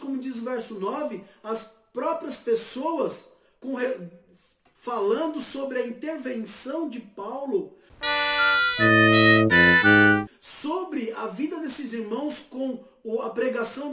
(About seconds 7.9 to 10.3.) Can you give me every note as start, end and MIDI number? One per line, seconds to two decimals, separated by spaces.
8.04 8.57 62
8.04 8.87 71
8.38 8.69 89
8.80 9.50 45
8.80 9.42 75
8.80 9.07 93
9.13 9.37 76
9.13 9.36 94
9.51 9.73 41
9.51 10.09 69
9.51 9.80 71
9.51 9.82 93
9.84 10.20 44
9.84 10.21 67
9.84 10.12 90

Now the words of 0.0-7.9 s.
como diz o verso 9, as próprias pessoas com, falando sobre a intervenção de Paulo,